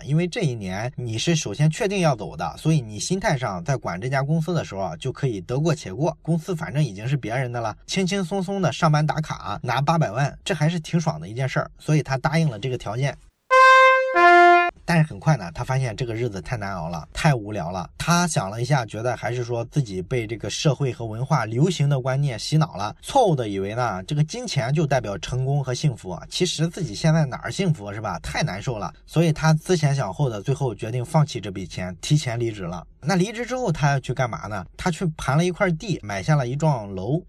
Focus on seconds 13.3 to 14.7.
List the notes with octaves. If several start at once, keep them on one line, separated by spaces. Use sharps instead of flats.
C5
F4